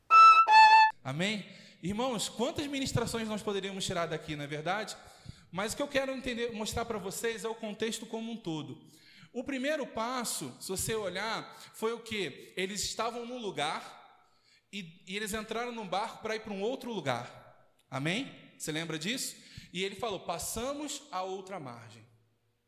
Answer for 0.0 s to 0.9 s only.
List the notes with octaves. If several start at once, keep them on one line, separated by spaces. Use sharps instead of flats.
E6
A5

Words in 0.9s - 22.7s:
Amém? Irmãos, quantas ministrações nós poderíamos tirar daqui, não é verdade? Mas o que eu quero entender, mostrar para vocês é o contexto como um todo. O primeiro passo, se você olhar, foi o que? Eles estavam num lugar e, e eles entraram num barco para ir para um outro lugar. Amém? Você lembra disso? E ele falou: passamos a outra margem.